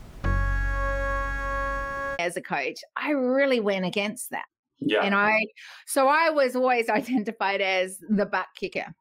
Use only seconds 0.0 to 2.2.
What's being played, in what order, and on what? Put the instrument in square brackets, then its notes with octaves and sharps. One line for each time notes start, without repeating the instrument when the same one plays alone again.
[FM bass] F#1 [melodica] C#4 C#5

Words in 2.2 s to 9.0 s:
as a coach, I really went against that. Yeah. And I, so I was always identified as the butt kicker.